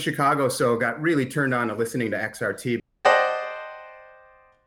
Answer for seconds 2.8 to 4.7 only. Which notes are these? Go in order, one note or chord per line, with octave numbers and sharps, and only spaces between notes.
C5 D5 D#5 F#5 G5 A5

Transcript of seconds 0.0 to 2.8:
Chicago, so got really turned on to listening to XRT